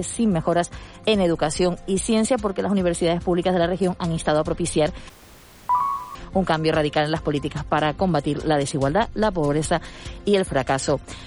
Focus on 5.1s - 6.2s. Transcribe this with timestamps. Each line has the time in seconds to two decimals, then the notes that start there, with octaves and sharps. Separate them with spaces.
5.69 B5
5.75 D6
5.80 C#6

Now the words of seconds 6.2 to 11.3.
un cambio radical en las políticas para combatir la desigualdad, la pobreza y el fracaso